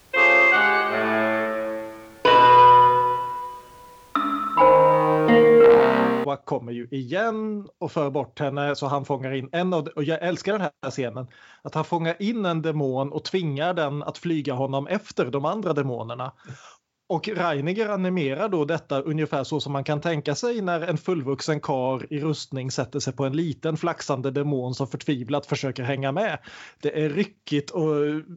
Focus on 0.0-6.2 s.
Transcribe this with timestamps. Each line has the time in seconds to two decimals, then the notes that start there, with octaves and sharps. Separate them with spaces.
0.14 A3 C#4 F4 G4 G#4 C5
0.52 G#3 G4 F#5
0.90 A2
2.25 B2 B4
4.15 E6
4.57 D#3 C5 G#5 B5
5.28 A#3
5.60 C2 A#4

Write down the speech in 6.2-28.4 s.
Wack kommer ju igen och för bort henne så han fångar in en av och jag älskar den här scenen. Att han fångar in en demon och tvingar den att flyga honom efter de andra demonerna. Och Reiniger animerar då detta ungefär så som man kan tänka sig när en fullvuxen kar i rustning sätter sig på en liten flaxande demon som förtvivlat försöker hänga med. Det är ryckigt och